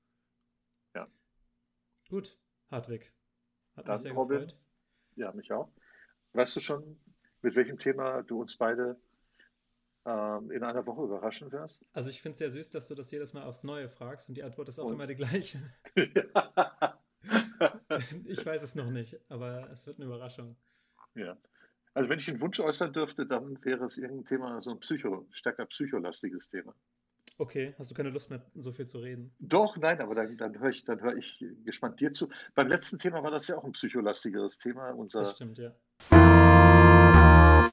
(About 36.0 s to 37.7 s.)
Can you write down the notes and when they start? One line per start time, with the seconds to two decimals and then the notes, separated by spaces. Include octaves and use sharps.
36.12 F2 E3 A#3 E4 F4
37.14 D#2